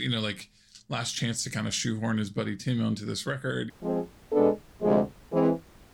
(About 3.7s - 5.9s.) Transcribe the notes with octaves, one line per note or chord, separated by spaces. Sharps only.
F3 G#3 C4 G#4
B2 G#3 B3 D4 A4
D2 C3 F3 G#3
E3 G#3 C4